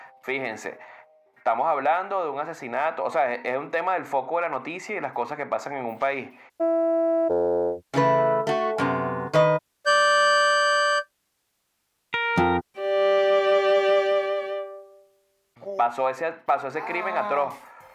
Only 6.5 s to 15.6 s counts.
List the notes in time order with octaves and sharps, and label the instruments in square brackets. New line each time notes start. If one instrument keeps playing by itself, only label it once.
[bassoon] E4
F2
[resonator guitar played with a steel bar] C#3 E3 A3 B4
A3 F#4
F#2 C3 B3
D#3 B4 D#5
[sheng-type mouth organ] D5 G6
[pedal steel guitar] A#4
[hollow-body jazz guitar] F2
[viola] G4 D5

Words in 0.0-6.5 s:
Fíjense, estamos hablando de un asesinato, o sea, es, un tema del foco de la noticia y las cosas que pasan en un país.